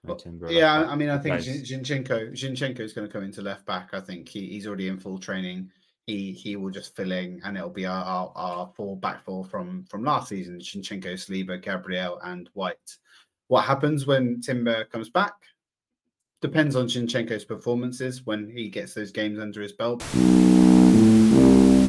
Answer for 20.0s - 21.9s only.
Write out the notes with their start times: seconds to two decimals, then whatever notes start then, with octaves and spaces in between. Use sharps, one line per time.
20.14 B1
20.93 A2
21.32 C2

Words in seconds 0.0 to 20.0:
Timber yeah, I mean, I think Zinchenko Zinchenko is going to come into left back. I think he, he's already in full training. He he will just fill in, and it'll be our our, our full back four from from last season: Zinchenko, Saliba, Gabriel, and White. What happens when Timber comes back? Depends on Zinchenko's performances when he gets those games under his belt.